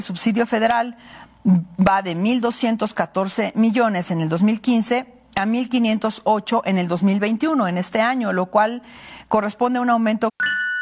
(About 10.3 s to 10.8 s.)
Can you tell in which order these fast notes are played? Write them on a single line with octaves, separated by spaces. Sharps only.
F#6 A6 F#7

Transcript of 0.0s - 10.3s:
el subsidio federal va de 1.214 millones en el 2015 a 1.508 en el 2021, en este año, lo cual corresponde a un aumento